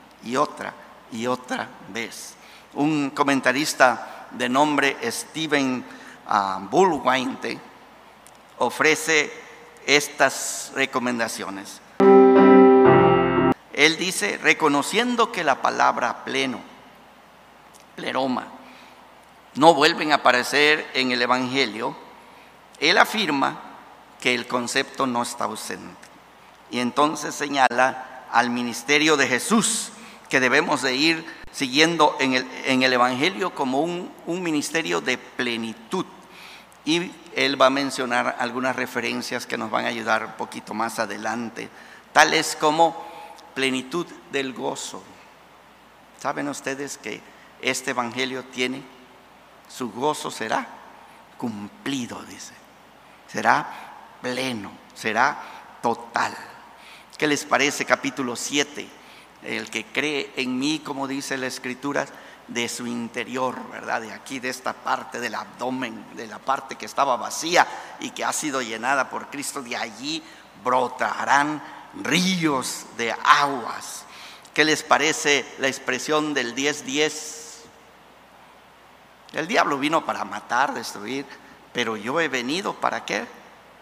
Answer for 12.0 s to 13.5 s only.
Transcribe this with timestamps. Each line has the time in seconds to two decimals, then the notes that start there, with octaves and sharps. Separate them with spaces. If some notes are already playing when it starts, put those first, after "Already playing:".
Already playing: G3 C4 G4
12.35 G3 C4 G4
12.85 C2 C3 F3 C4
13.36 C3 F3 C4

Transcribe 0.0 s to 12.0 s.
y otra y otra vez. Un comentarista de nombre Steven uh, ofrece estas recomendaciones.